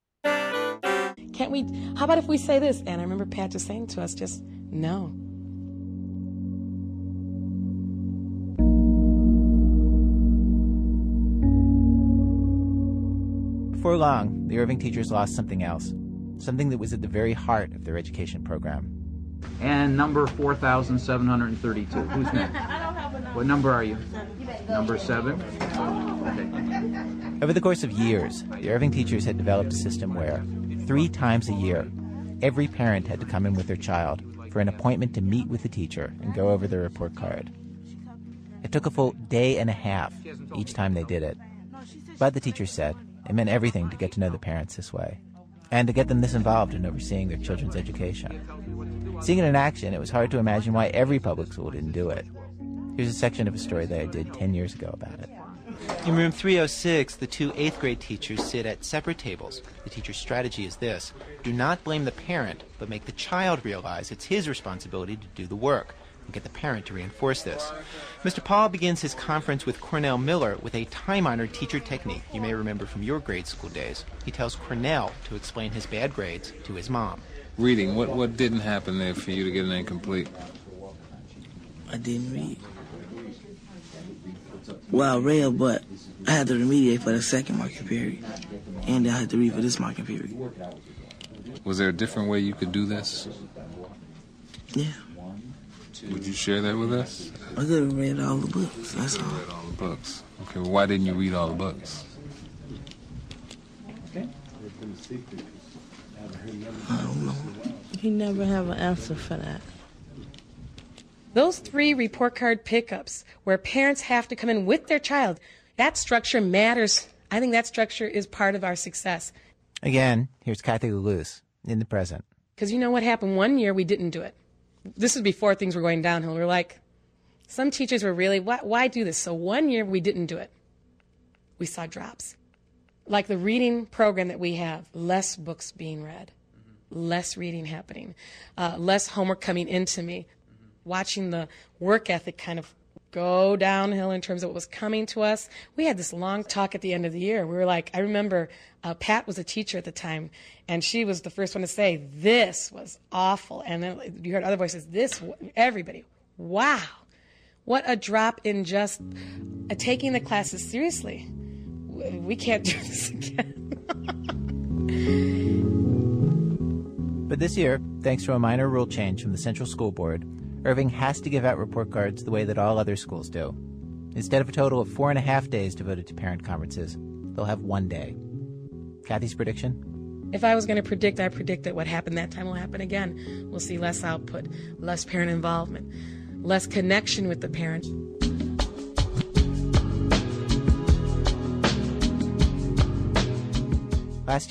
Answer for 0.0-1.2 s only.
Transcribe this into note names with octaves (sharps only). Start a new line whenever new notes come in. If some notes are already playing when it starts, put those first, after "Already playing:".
C3 G3 D4
A2 D4 B4
G3 C4 C#4 F#4 G4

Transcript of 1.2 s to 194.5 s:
can't we? How about if we say this? And I remember Pat just saying to us, just no. Before long, the Irving teachers lost something else, something that was at the very heart of their education program. And number 4,732. Who's next? What number are you? Number seven? Okay. Over the course of years, the Irving teachers had developed a system where, three times a year, every parent had to come in with their child for an appointment to meet with the teacher and go over the report card. It took a full day and a half each time they did it. But the teacher said, it meant everything to get to know the parents this way, and to get them this involved in overseeing their children's education. Seeing it in action, it was hard to imagine why every public school didn't do it. Here's a section of a story that I did 10 years ago about it. In room 306, the two eighth grade teachers sit at separate tables. The teacher's strategy is this do not blame the parent, but make the child realize it's his responsibility to do the work get the parent to reinforce this. Mr. Paul begins his conference with Cornell Miller with a time honored teacher technique you may remember from your grade school days. He tells Cornell to explain his bad grades to his mom. Reading, what, what didn't happen there for you to get an incomplete? I didn't read. Well, I read, but I had to remediate for the second marking period. And I had to read for this marking period. Was there a different way you could do this? Yeah. Would you share that with us? I could have read all the books. That's all. Read all the books. Okay. Well, why didn't you read all the books? Okay. I don't know. You never have an answer for that. Those three report card pickups where parents have to come in with their child, that structure matters. I think that structure is part of our success. Again, here's Kathy LaLuz in the present. Because you know what happened? One year we didn't do it this was before things were going downhill. We were like, some teachers were really, why, why do this? So one year we didn't do it. We saw drops. Like the reading program that we have, less books being read, mm-hmm. less reading happening, uh, less homework coming into me, mm-hmm. watching the work ethic kind of go downhill in terms of what was coming to us. We had this long talk at the end of the year. We were like, I remember uh, Pat was a teacher at the time, and she was the first one to say, This was awful. And then you heard other voices, This, everybody, wow. What a drop in just uh, taking the classes seriously. We can't do this again. but this year, thanks to a minor rule change from the Central School Board, Irving has to give out report cards the way that all other schools do. Instead of a total of four and a half days devoted to parent conferences, they'll have one day. Kathy's prediction? If I was going to predict, I predict that what happened that time will happen again. We'll see less output, less parent involvement, less connection with the parent. Last